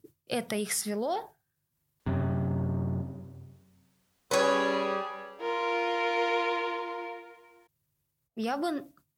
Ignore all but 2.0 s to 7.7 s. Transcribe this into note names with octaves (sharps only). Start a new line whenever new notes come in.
F#2 C3
G3 C#4 G#4 B4 C#5
F4 A#4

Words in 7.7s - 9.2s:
я бы,